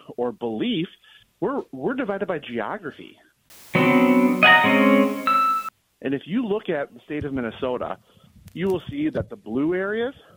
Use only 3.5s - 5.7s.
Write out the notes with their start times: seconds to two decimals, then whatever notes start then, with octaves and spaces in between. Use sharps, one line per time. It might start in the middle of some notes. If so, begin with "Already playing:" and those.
3.75 F#3 B3 C4 D4
4.43 D#5 F#5 G#5 A#5
4.64 G#3 C4 C#4
5.27 E6